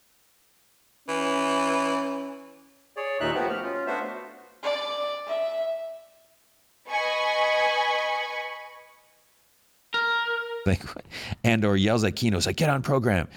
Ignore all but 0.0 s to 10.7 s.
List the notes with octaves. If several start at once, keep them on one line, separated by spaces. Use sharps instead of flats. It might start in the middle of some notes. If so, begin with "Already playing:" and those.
E3 C#4
G#4 C#5 D5
D#2 A#2 D#4 E5 F#6
F3 A3 B3 F#4 G4
F6
C#4 F4
A3 B3 D4 F#4 C5 E5
D5
E5
B4 D#5 G#5 B5 C#6
A#4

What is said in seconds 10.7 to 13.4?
like, Andor yells at Kino, he's like, get on program.